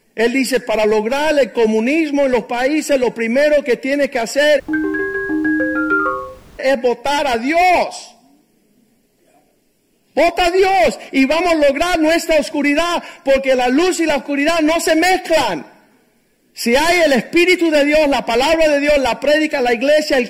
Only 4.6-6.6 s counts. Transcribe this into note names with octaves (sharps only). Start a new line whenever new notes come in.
D#4 G6
G4
G#6
G4
G4 G#6
D#4
D#4 G#6
C5 G#6
D#4 F6
G4 F6
D#6
C5 C#6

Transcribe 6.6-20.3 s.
es votar a Dios. Vota a Dios y vamos a lograr nuestra oscuridad, porque la luz y la oscuridad no se mezclan. Si hay el Espíritu de Dios, la palabra de Dios, la prédica, la iglesia, el